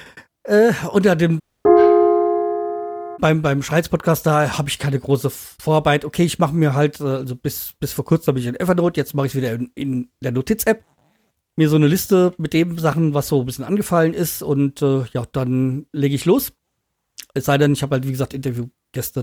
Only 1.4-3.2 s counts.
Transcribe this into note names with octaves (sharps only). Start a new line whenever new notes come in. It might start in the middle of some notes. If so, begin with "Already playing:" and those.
F4 G#4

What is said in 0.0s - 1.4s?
Äh, unter dem,